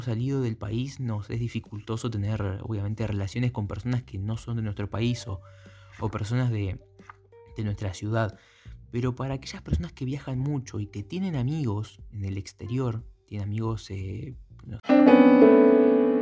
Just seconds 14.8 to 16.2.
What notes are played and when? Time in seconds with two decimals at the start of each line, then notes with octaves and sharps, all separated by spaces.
14.89 C4 D4
14.99 D4
15.06 B3 C#4
15.41 A3 B3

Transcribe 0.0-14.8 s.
salido del país nos es dificultoso tener obviamente relaciones con personas que no son de nuestro país o, personas de, nuestra ciudad. Pero para aquellas personas que viajan mucho y que tienen amigos en el exterior, tienen amigos, eh, no